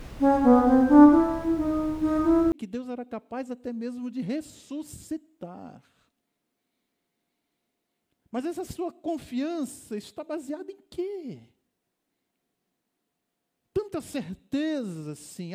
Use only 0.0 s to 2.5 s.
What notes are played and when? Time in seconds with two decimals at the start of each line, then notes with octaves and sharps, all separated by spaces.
0.20 C#4
0.44 B3
0.66 C4
0.88 D4
1.11 E4
1.57 D#4
2.01 D#4
2.24 E4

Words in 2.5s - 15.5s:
que Deus era capaz até mesmo de ressuscitar. Mas essa sua confiança está baseada em quê? Tanta certeza assim.